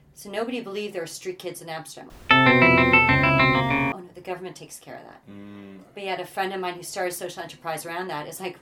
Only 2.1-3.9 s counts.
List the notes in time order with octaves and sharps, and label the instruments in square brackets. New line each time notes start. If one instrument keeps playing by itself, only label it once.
[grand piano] C3 C4 [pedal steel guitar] A4
[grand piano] B2 B3 [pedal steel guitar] C4
[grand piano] F2 F3 [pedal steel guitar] E4
[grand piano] B2 [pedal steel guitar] C4
[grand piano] C3 [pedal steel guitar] A4
[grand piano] C#2 C#3 [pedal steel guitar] C4
[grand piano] C3 [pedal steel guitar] E4
[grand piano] B2 [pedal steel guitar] C4
[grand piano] C3 [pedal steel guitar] A#3
[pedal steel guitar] C#3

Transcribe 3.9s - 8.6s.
Oh no, the government takes care of that. Mm. But yet a friend of mine who started a social enterprise around that is like,